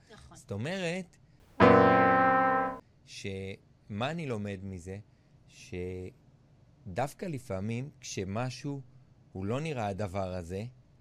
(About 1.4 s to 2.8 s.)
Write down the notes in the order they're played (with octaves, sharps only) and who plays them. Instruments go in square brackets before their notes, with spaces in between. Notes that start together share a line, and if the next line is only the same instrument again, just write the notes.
[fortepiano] F#2 A#2 B3 [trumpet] C4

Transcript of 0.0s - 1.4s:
נכון. זאת אומרת,